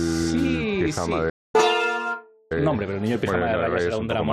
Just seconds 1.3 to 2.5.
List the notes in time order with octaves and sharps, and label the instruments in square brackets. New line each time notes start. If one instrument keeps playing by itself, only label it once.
[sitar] A#3 F4 [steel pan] A4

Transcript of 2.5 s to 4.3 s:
de... No, hombre, pero el niño pijama Bueno, de la rayas es era un drama muy